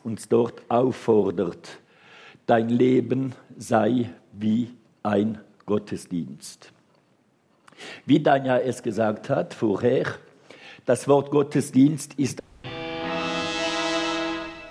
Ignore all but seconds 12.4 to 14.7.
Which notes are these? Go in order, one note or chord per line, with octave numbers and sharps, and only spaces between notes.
C#3 E3 G4
F2 G#3 D#4 E5 E6
E4 B5